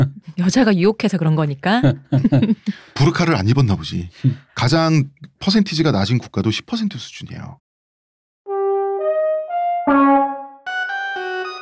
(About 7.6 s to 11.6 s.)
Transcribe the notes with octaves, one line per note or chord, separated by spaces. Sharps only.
G4
D#5
F5
C#4 G#5
F#5
G5
F#4
D#6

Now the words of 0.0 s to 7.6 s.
여자가 유혹해서 그런 거니까. 부르카를 안 입었나 보지. 가장 퍼센티지가 낮은 국가도 10% 수준이에요.